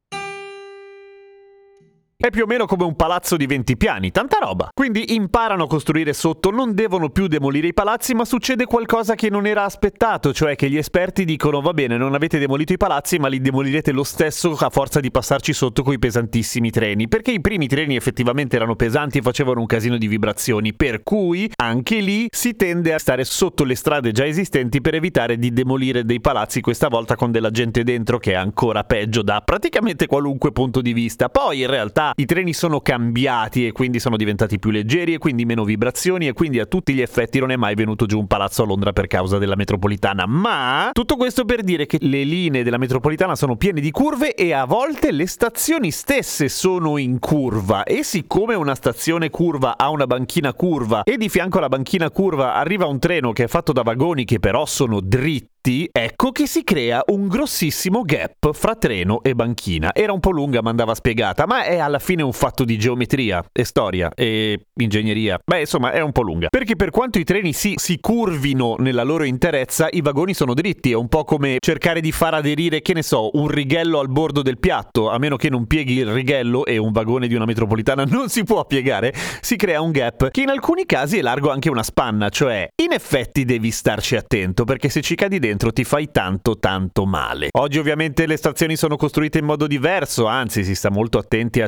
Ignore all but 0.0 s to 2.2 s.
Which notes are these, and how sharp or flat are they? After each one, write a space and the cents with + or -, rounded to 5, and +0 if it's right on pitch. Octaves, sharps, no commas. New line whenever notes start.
G4 +20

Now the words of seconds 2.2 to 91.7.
È più o meno come un palazzo di 20 piani, tanta roba. Quindi imparano a costruire sotto, non devono più demolire i palazzi, ma succede qualcosa che non era aspettato, cioè che gli esperti dicono va bene, non avete demolito i palazzi, ma li demolirete lo stesso a forza di passarci sotto coi pesantissimi treni, perché i primi treni effettivamente erano pesanti e facevano un casino di vibrazioni, per cui anche lì si tende a stare sotto le strade già esistenti per evitare di demolire dei palazzi, questa volta con della gente dentro che è ancora peggio da praticamente qualunque punto di vista. Poi in realtà i treni sono cambiati e quindi sono diventati più leggeri e quindi meno vibrazioni e quindi a tutti gli effetti non è mai venuto giù un palazzo a Londra per causa della metropolitana. Ma tutto questo per dire che le linee della metropolitana sono piene di curve e a volte le stazioni stesse sono in curva e siccome una stazione curva ha una banchina curva e di fianco alla banchina curva arriva un treno che è fatto da vagoni che però sono dritti ecco che si crea un grossissimo gap fra treno e banchina. Era un po' lunga, ma andava spiegata, ma è alla fine un fatto di geometria e storia e ingegneria. Beh, insomma, è un po' lunga. Perché per quanto i treni si, si curvino nella loro interezza, i vagoni sono dritti. È un po' come cercare di far aderire, che ne so, un righello al bordo del piatto. A meno che non pieghi il righello e un vagone di una metropolitana non si può piegare, si crea un gap che in alcuni casi è largo anche una spanna. Cioè, in effetti devi starci attento, perché se ci cadi dentro dentro ti fai tanto tanto male. Oggi ovviamente le stazioni sono costruite in modo diverso, anzi si sta molto attenti a